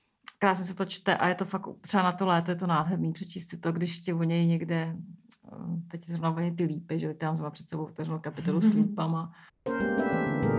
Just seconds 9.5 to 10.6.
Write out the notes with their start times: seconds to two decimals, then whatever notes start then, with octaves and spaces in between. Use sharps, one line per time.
9.66 A#3 C#4 A#4 C5
9.80 G3 G#3 A#3 B3 G4 A#4
9.97 A3 C4 D4 G4 B4 E5
10.10 E3 C#4
10.27 D3
10.43 A#2 G3 A3 G#4 A#4 B4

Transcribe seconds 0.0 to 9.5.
krásně se to čte a je to fakt třeba na to léto je to nádherný přečíst si to, když tě něj někde teď zrovna voní ty lípy, že tam zrovna před sebou otevřel kapitolu s lípama,